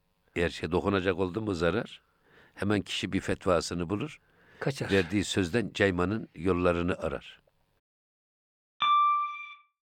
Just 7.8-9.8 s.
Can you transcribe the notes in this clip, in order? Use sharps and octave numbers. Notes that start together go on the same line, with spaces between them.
D6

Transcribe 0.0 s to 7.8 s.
Eğer şey dokunacak oldu mu zarar? Hemen kişi bir fetvasını bulur. Kaçar. Verdiği sözden caymanın yollarını arar.